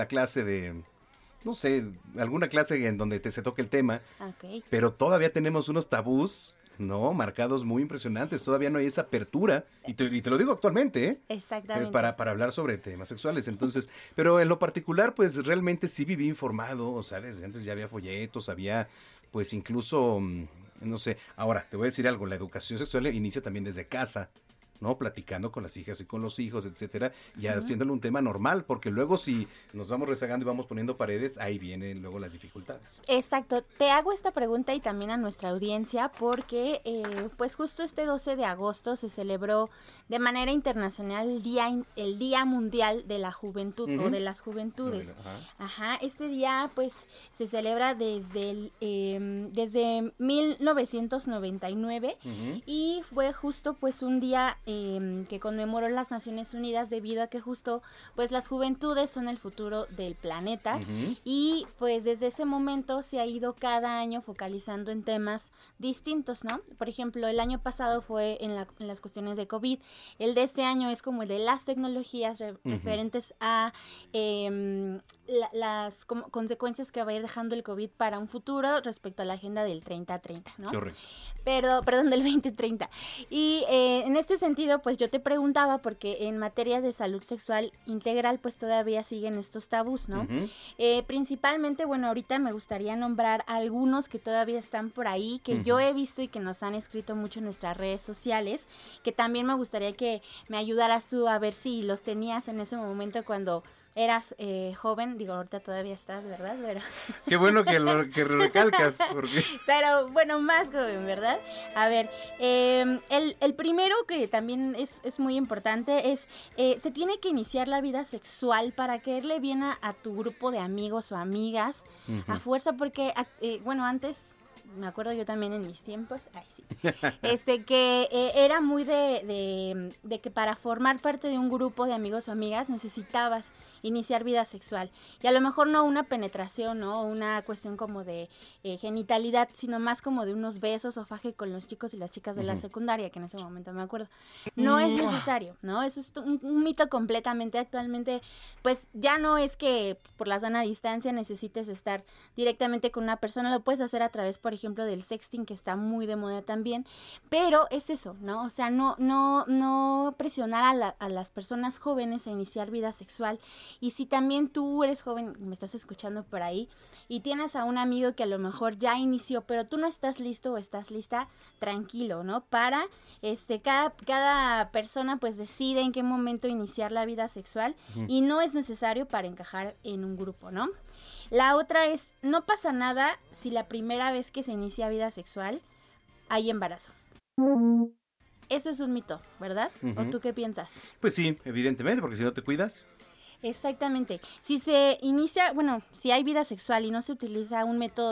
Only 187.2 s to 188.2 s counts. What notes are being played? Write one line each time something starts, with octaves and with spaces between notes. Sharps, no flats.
C4
C#4
A#3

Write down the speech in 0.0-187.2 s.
la clase de no sé, alguna clase en donde te se toque el tema. Pero todavía tenemos unos tabús, ¿no? Marcados muy impresionantes. Todavía no hay esa apertura. Y te, lo digo actualmente, ¿eh? Exactamente. para, para hablar sobre temas sexuales. Entonces, pero en lo particular, pues realmente sí viví informado. O sea, desde antes ya había folletos, había, pues incluso, mm, no sé. Ahora, te voy a decir algo. La educación sexual inicia también desde casa. ¿No? Platicando con las hijas y con los hijos, etcétera, y haciéndolo un tema normal, porque luego si nos vamos rezagando y vamos poniendo paredes, ahí vienen luego las dificultades. Exacto, te hago esta pregunta y también a nuestra audiencia, porque eh, pues justo este 12 de agosto se celebró de manera internacional el Día, el día Mundial de la Juventud o de las Juventudes. Ajá. este día pues se celebra desde, el, em, desde 1999 y fue justo pues un día Em, que conmemoró las Naciones Unidas debido a que justo pues las juventudes son el futuro del planeta y pues desde ese momento se ha ido cada año focalizando en temas distintos, ¿no? Por ejemplo, el año pasado fue en, las cuestiones de COVID, el de este año es como el de las tecnologías referentes a em, las consecuencias que va a ir dejando el COVID para un futuro respecto a la agenda del 30-30, ¿no? Correcto. Pero, perdón, del 2030. Y eh, en este sentido, pues yo te preguntaba, porque en materia de salud sexual integral, pues todavía siguen estos tabús, ¿no? Eh, principalmente, bueno, ahorita me gustaría nombrar algunos que todavía están por ahí, que yo he visto y que nos han escrito mucho en nuestras redes sociales, que también me gustaría que me ayudaras tú a ver si los tenías en ese momento cuando eras eh, joven, digo, ahorita todavía estás, ¿verdad? Pero... Qué bueno que lo que recalcas, porque... Pero bueno, más joven, ¿verdad? A ver, em, el, el, primero que también es, es muy importante es, eh, se tiene que iniciar la vida sexual para caerle bien a, a tu grupo de amigos o amigas, a fuerza, porque, eh, bueno, antes me acuerdo yo también en mis tiempos, ay sí, este que eh, era muy de, de, que para formar parte de un grupo de amigos o amigas necesitabas iniciar vida sexual. Y a lo mejor no una penetración, ¿no? Una cuestión como de eh, genitalidad, sino más como de unos besos o faje con los chicos y las chicas de la secundaria, que en ese momento me acuerdo. No es necesario, ¿no? Eso es un, un, mito completamente actualmente, pues ya no es que por la sana distancia necesites estar directamente con una persona, lo puedes hacer a través, por ejemplo, del sexting, que está muy de moda también, pero es eso, ¿no? O sea, no, no, no presionar a, a las personas jóvenes a iniciar vida sexual y si también tú eres joven, me estás escuchando por ahí, y tienes a un amigo que a lo mejor ya inició, pero tú no estás listo o estás lista, tranquilo, ¿no? Para, este, cada, cada persona pues decide en qué momento iniciar la vida sexual y no es necesario para encajar en un grupo, ¿no? La otra es, no pasa nada si la primera vez que se inicia vida sexual hay embarazo.